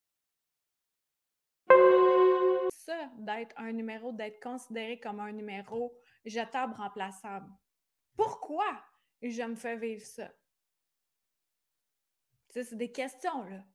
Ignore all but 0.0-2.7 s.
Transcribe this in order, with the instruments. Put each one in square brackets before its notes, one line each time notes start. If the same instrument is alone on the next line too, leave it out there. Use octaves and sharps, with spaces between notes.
[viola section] F#4 [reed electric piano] C5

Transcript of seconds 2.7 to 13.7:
ça d'être un numéro, d'être considéré comme un numéro jetable remplaçable? Pourquoi je me fais vivre ça? c'est des questions là,